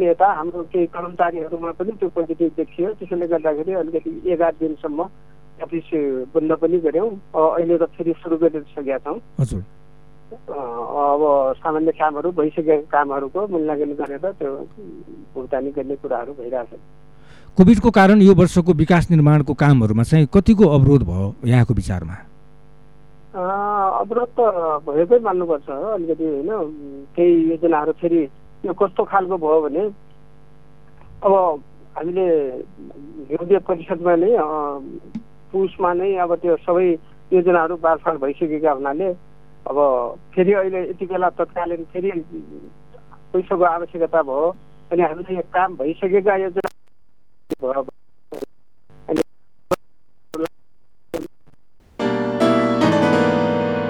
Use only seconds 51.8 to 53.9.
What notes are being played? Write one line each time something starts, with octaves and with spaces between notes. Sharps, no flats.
B2 G3 A#3 D4 D5
B2 G3 A#3 E4 E5
G#2 E3 A3 D#4 D#5
D4 D5
B3 B4
A#3 A#4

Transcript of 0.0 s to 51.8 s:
यता हाम्रो केही कर्मचारीहरूमा पनि त्यो पोजिटिभ देखियो। त्यसैले गर्दाखेरि अलिकति एघार दिनसम्म अफिस बन्द पनि गऱ्यौँ। अहिले त फेरि सुरु गरिसकेका छौँ। अब सामान्य कामहरू भइसकेका कामहरूको मूल्याङ्कन गरेर त्यो भुक्तानी गर्ने कुराहरू भइरहेछ। कोभिडको कारण यो वर्षको विकास निर्माणको कामहरूमा चाहिँ कतिको अवरोध भयो यहाँको विचारमा? अवरोध त भएकै मान्नुपर्छ अलिकति होइन केही योजनाहरू फेरि यो कस्तो खालको भयो भने अब हामीले हिउँदे परिषदमा नै अ, पुसमा नै अब त्यो सबै योजनाहरू बाँडफाँड भइसकेका हुनाले अब फेरि अहिले यति बेला तत्कालीन फेरि पैसाको आवश्यकता भयो अनि हामीले काम भइसकेका योजना